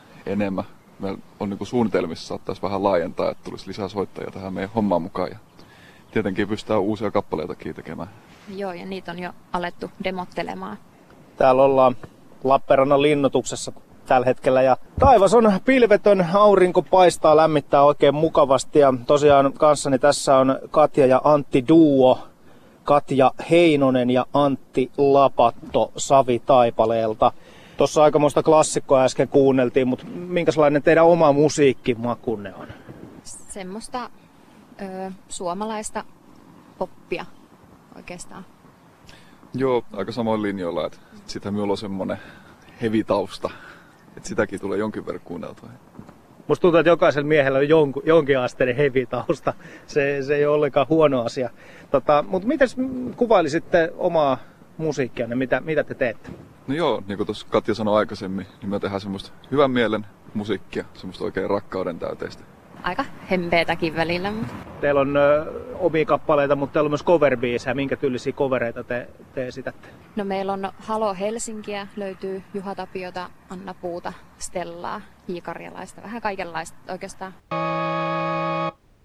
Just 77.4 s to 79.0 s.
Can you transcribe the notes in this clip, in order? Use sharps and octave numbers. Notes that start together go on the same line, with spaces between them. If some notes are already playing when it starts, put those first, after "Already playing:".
E3 C#5 D#5 G#5 C#6 D#6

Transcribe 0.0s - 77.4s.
enemmän. Meillä on niin suunnitelmissa saattaisi vähän laajentaa, että tulisi lisää soittajia tähän meidän hommaan mukaan. Ja tietenkin pystytään uusia kappaleitakin tekemään. Joo, ja niitä on jo alettu demottelemaan. Täällä ollaan Lappeenrannan linnoituksessa tällä hetkellä. Ja taivas on pilvetön, aurinko paistaa, lämmittää oikein mukavasti. Ja tosiaan kanssani tässä on Katja ja Antti Duo. Katja Heinonen ja Antti Lapatto Savi Taipaleelta. Tuossa aikamoista klassikkoa äsken kuunneltiin, mutta minkälainen teidän oma musiikkimakunne on? Semmoista ö, suomalaista poppia oikeastaan. Joo, aika samoin linjoilla, että sitä minulla on semmoinen heavy että sitäkin tulee jonkin verran kuunneltua. Musta tuntuu, että jokaisella miehellä on jonkin, jonkin asteinen heavy tausta. Se, se ei ole ollenkaan huono asia. Tota, mutta miten kuvailisitte omaa musiikkianne, mitä, mitä te teette? No joo, niin kuin tuossa Katja sanoi aikaisemmin, niin me tehdään semmoista hyvän mielen musiikkia, semmoista oikein rakkauden täyteistä aika hempeetäkin välillä. Teillä on ö, omia kappaleita, mutta teillä on myös cover Minkä tyylisiä covereita te, te esitätte? No meillä on Halo Helsinkiä, löytyy Juha Tapiota, Anna Puuta, Stellaa, Hiikarjalaista, vähän kaikenlaista, oikeastaan